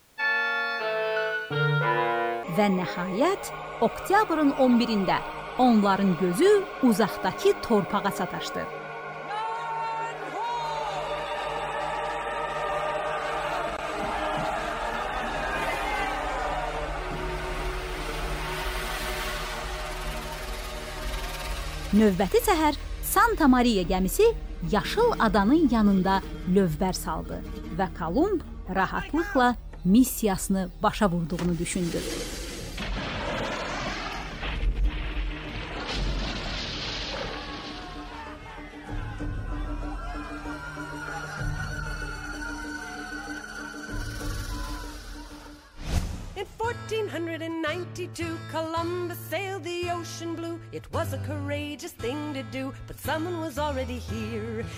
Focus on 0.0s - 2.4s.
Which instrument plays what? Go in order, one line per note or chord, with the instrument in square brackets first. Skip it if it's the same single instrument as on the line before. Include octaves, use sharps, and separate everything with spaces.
[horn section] A#3 C#4 A5
E3 A3
[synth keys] F#6
[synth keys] D3 [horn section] A#4
[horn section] A#2 [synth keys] B4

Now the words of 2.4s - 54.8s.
və nəhayət oktyabrın 11-də onların gözü uzaqdakı torpağa sataşdı. Növbəti səhər Santa Maria gəmisi yaşıl adanın yanında lövbər saldı və Kolumb rahatlıqla missiyasını başa vurduğunu düşündü. 1492, Columbus sailed the ocean blue. It was a courageous thing to do, but someone was already here.